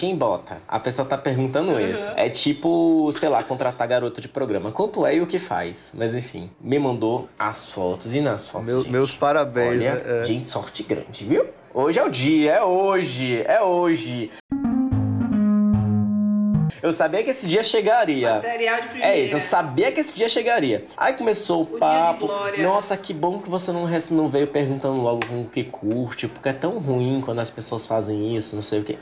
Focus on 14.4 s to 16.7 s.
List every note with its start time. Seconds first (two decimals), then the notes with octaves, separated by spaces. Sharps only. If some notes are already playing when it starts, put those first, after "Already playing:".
14.52 C#4
14.64 A#3
14.72 C4
14.91 G#2 C4
15.20 A#3
15.32 G#3
15.73 G#2
16.54 D#3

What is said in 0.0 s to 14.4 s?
Quem bota? A pessoa tá perguntando uhum. isso. É tipo, sei lá, contratar garoto de programa. Quanto é e o que faz? Mas enfim, me mandou as fotos e nas fotos. Meu, meus parabéns. Olha, né? É. gente, sorte grande, viu? Hoje é o dia, é hoje, é hoje.